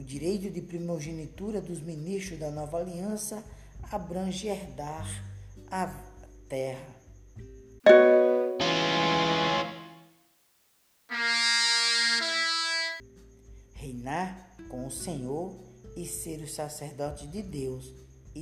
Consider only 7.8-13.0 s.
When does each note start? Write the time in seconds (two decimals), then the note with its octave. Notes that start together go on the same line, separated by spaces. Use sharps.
7.86 B3 F#4 C#5 D#5
8.61 E3 C#4 F4
11.12 A#3
12.20 E4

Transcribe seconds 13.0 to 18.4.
reinar com o Senhor e ser o sacerdote de Deus e